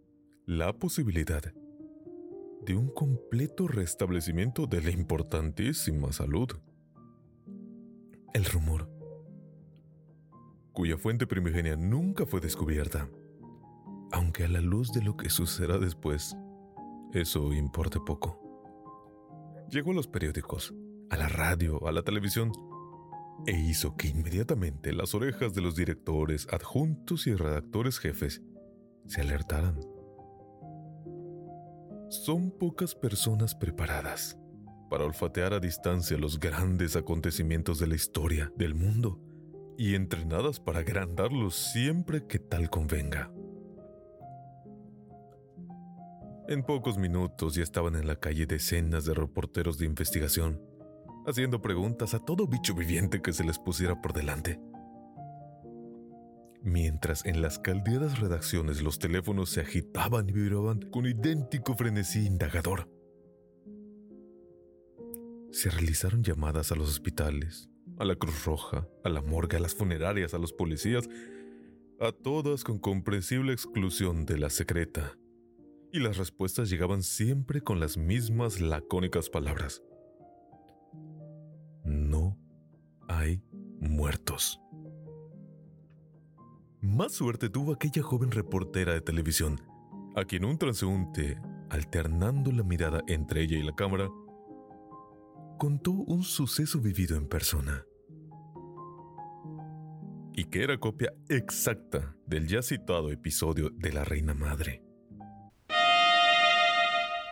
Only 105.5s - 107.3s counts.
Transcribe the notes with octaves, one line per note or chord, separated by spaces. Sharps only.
D#5 F5